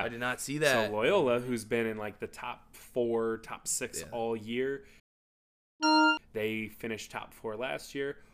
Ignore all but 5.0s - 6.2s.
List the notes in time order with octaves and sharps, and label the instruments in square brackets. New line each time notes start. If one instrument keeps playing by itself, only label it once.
[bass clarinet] D#4 [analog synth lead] F6